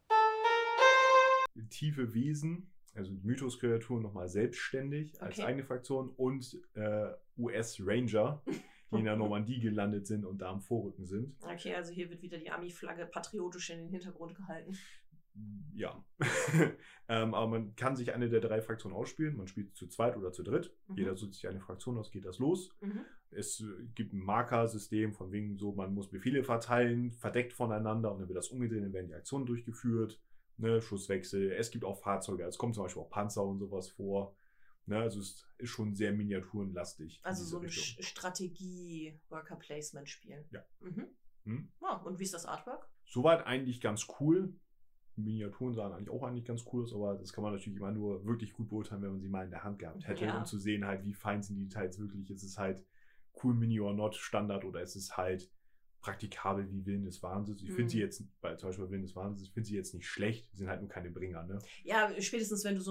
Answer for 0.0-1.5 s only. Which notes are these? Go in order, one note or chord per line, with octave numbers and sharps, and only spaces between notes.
A4
A#4
C5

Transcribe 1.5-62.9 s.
tiefe Wesen, also Mythos-Kreaturen nochmal selbstständig als Okay. eigene Fraktion und äh, US-Ranger, die in der Normandie gelandet sind und da am Vorrücken sind. Okay, also hier wird wieder die Ami-Flagge patriotisch in den Hintergrund gehalten. Ja. ähm, aber man kann sich eine der drei Fraktionen ausspielen. Man spielt zu zweit oder zu dritt. Mhm. Jeder sucht sich eine Fraktion aus, geht das los. Mhm. Es äh, gibt ein Markersystem von wegen so, man muss Befehle verteilen, verdeckt voneinander und dann wird das umgedreht, dann werden die Aktionen durchgeführt. Ne, Schusswechsel. Es gibt auch Fahrzeuge. Es kommen zum Beispiel auch Panzer und sowas vor. Ne, also es ist schon sehr miniaturenlastig. in Also so ein Strategie-Worker-Placement-Spiel. Ja. Mhm. Hm? Ja, und wie ist das Artwork? Soweit eigentlich ganz cool. Miniaturen sahen eigentlich auch eigentlich ganz cool aus, aber das kann man natürlich immer nur wirklich gut beurteilen, wenn man sie mal in der Hand gehabt hätte, Ja. um zu sehen halt, wie fein sind die Details wirklich. Ist es halt cool Mini or Not Standard oder ist es halt praktikabel wie Willen des Wahnsinns? Ich Mhm. finde sie jetzt, bei zum Beispiel Willen des Wahnsinns, ich finde sie jetzt nicht schlecht, sie sind halt nur keine Bringer, ne? Ja, spätestens wenn du so